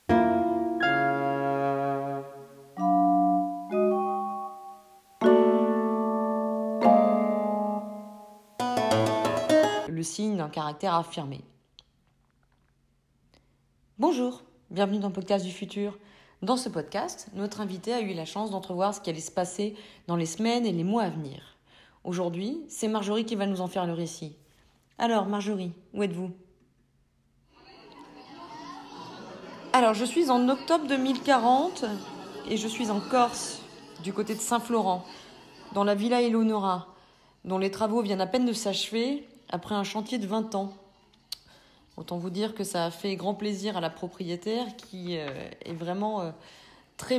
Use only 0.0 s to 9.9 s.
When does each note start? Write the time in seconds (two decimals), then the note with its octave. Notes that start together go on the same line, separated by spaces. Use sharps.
0.09 A#3 E4 F4
0.80 C#3 F5 G#6
2.77 F#3 D4 F5 B5
3.70 G#3 F#4 D#5 D#6
3.90 G5 C#6
5.21 A3 A#3 F#4 D5
6.81 G#3 A#3 C5 F5 D6
8.60 B3
8.77 A3
8.91 A2
9.06 A3
9.25 E2
9.37 E5
9.49 D#4
9.63 G#4